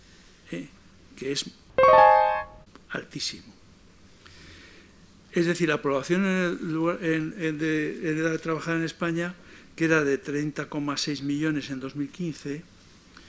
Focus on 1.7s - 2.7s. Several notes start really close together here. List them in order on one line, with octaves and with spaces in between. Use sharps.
C5 C#6 D#5 A5 G#5